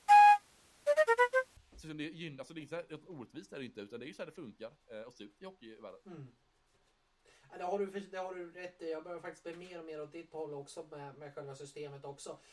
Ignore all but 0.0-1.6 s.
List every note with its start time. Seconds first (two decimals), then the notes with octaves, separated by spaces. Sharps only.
0.09 G#5
0.87 D5
0.97 D#5
1.07 A#4
1.18 B4
1.33 C5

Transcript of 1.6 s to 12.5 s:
Så det, gynnar, alltså, det är inte så här, något orättvist är det inte, utan det är ju så här det funkar eh, och ser ut i hockeyvärlden. Mm. Ja, det, har du, det har du rätt i. Jag börjar faktiskt bli mer och mer åt ditt håll också med, med själva systemet också.